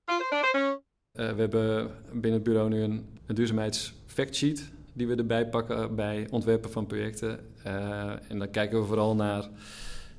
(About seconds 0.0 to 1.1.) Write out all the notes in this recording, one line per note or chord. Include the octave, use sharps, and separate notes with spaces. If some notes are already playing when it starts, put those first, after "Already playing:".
F4
C5
D4
C5
C#4